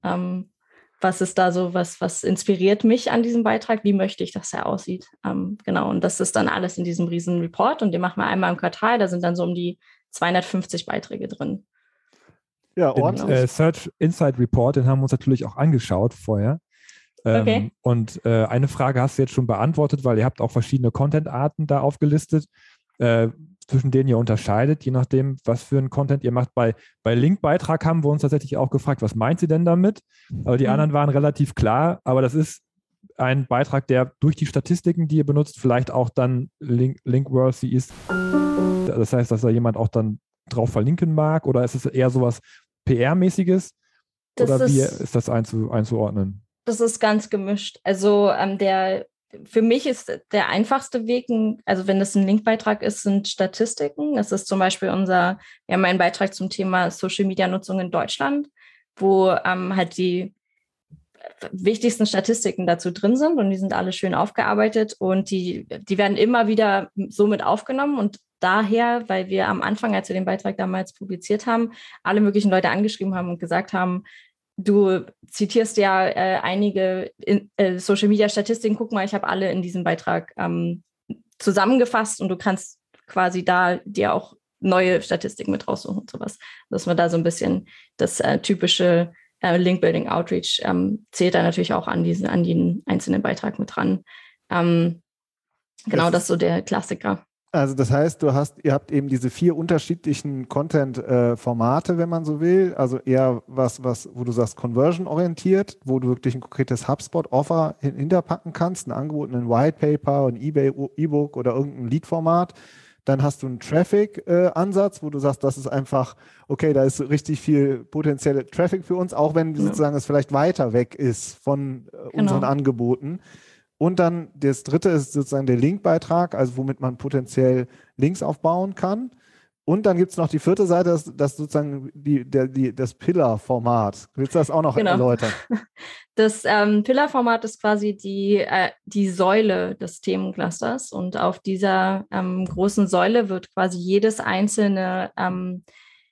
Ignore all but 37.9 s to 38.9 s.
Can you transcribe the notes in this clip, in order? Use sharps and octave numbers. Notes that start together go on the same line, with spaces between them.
F#3 F6
D4
F#3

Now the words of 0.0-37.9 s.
Ähm, was ist da so, was, was inspiriert mich an diesem Beitrag? Wie möchte ich, dass er aussieht? Ähm, genau, und das ist dann alles in diesem riesen Report und den machen wir einmal im Quartal. Da sind dann so um die 250 Beiträge drin. Ja, genau. äh, Search Insight Report, den haben wir uns natürlich auch angeschaut vorher. Ähm, okay. Und äh, eine Frage hast du jetzt schon beantwortet, weil ihr habt auch verschiedene Content-Arten da aufgelistet. Äh, zwischen denen ihr unterscheidet, je nachdem, was für ein Content ihr macht. Bei, bei Linkbeitrag haben wir uns tatsächlich auch gefragt, was meint sie denn damit? Aber die mhm. anderen waren relativ klar, aber das ist ein Beitrag, der durch die Statistiken, die ihr benutzt, vielleicht auch dann link, linkworthy ist.